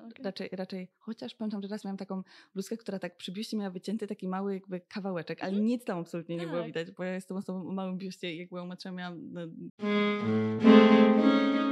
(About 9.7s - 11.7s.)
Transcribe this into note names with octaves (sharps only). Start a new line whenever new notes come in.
G#3
A2
G#3 A3 C4
C#4 D#4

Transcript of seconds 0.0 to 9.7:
Okay. Raczej, raczej, chociaż pamiętam, że raz miałam taką bluzkę, która tak przy biuście miała wycięty taki mały jakby kawałeczek, ale mm. nic tam absolutnie nie było tak. widać, bo ja jestem osobą o małym biustie i jak byłam młodsza miałam no,